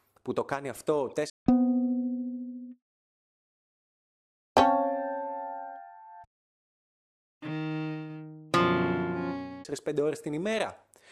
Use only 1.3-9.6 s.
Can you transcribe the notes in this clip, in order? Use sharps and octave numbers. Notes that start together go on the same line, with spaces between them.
B3 C4
C4 C#4 C#5 F5 G5 A5
D#3
F#2 B2 D3 F3
C#4